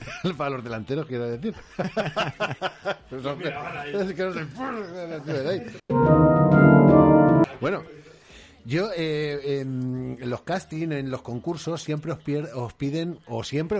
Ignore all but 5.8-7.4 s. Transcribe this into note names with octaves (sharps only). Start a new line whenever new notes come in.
C#3 B3 A#4 C5
D#3 E3 F4 D#5
D3 F#3
G3 A#3 C#4 E4 A4 F5
D#4 F4 D5
C#3 E3 E4